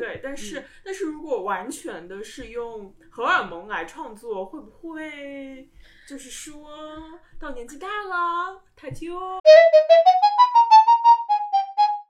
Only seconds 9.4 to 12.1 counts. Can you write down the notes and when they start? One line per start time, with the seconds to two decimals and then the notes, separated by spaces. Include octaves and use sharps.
9.46 D#5
9.56 E5
9.73 D#5
9.89 E5
10.06 F#5
10.22 G#5
10.38 B5
10.54 A#5
10.71 A5
10.87 A#5
11.04 A#5
11.29 G#5
11.53 G5
11.78 G#5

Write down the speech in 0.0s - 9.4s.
对，但是、但是如果完全的是用荷尔蒙来创作，会不会就是说到年纪大了，他就